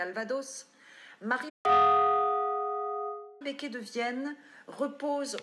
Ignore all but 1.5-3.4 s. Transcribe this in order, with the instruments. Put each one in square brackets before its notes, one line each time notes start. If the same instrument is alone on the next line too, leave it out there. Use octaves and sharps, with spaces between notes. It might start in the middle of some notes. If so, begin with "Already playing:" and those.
[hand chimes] G#4 F5 F#5 D#6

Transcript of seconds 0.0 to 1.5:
Calvados, Marie